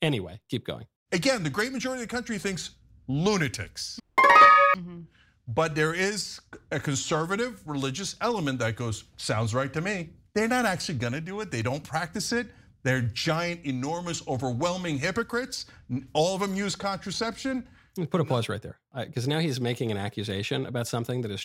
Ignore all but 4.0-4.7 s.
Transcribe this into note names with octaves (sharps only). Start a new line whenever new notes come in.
C6
C#5
A#5
D#6
C#5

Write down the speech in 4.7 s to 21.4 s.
Mm-hmm. But there is a conservative religious element that goes, sounds right to me. They're not actually gonna do it, they don't practice it. They're giant, enormous, overwhelming hypocrites. All of them use contraception. Put a pause right there, because now he's making an accusation about something that is